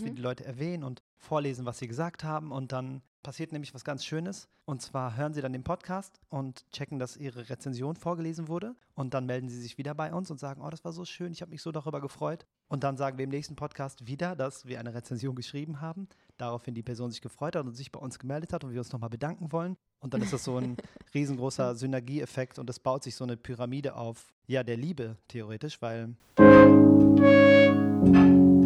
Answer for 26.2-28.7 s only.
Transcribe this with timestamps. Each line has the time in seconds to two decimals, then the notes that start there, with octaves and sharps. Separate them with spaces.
26.38 G#2 D#3 G#3 C#4 C5
27.20 C#5
28.02 F#2 C#3 F#3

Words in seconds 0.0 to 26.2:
mhm. wir die Leute erwähnen und vorlesen, was sie gesagt haben und dann passiert nämlich was ganz Schönes. Und zwar hören Sie dann den Podcast und checken, dass Ihre Rezension vorgelesen wurde. Und dann melden Sie sich wieder bei uns und sagen, oh, das war so schön, ich habe mich so darüber gefreut. Und dann sagen wir im nächsten Podcast wieder, dass wir eine Rezension geschrieben haben, daraufhin die Person sich gefreut hat und sich bei uns gemeldet hat und wir uns nochmal bedanken wollen. Und dann ist das so ein riesengroßer Synergieeffekt und es baut sich so eine Pyramide auf, ja, der Liebe theoretisch, weil